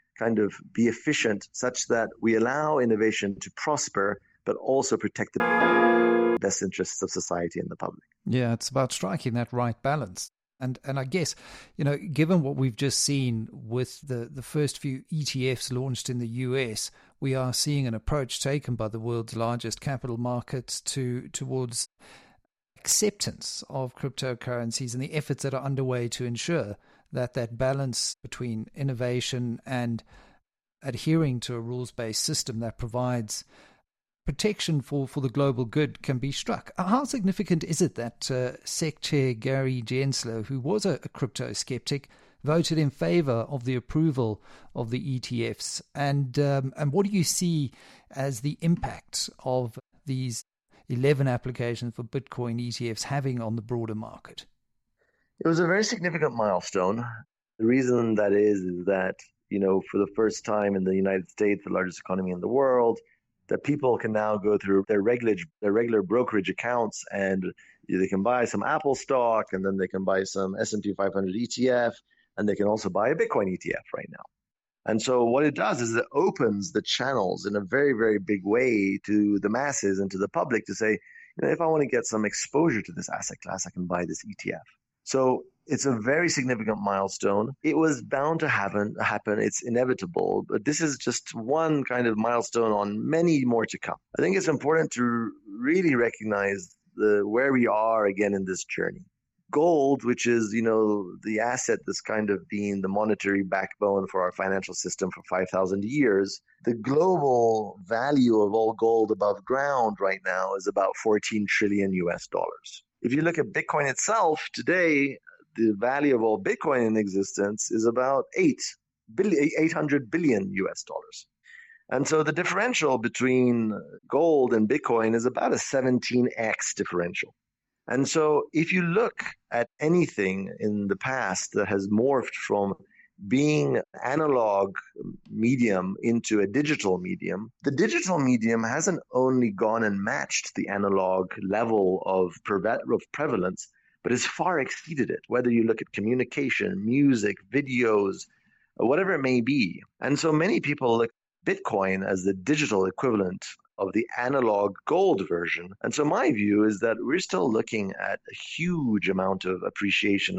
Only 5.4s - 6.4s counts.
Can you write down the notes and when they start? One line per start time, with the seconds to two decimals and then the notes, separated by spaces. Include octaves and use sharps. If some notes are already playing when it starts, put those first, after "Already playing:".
Already playing: F3 A#3 F4 G#4 B4
5.60 F3 A#3 F4 B4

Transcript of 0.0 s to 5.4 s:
kind of be efficient such that we allow innovation to prosper but also protect the